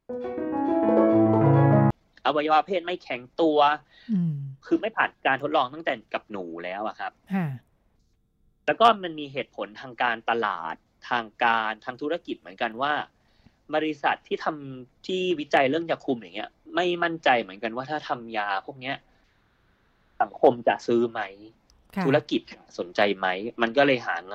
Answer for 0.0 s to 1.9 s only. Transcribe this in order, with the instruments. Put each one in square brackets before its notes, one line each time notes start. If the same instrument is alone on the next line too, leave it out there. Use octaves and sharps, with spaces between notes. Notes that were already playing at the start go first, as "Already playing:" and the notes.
[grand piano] B3
F#4
D#4
C#4
E4
A3
[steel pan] B4
[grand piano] E4 [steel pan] A4 C#5
[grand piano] A2
A2
[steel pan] A4
[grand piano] C#3 [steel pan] B4
[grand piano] C#4 [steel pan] C#5
[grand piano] G#3 [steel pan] D#5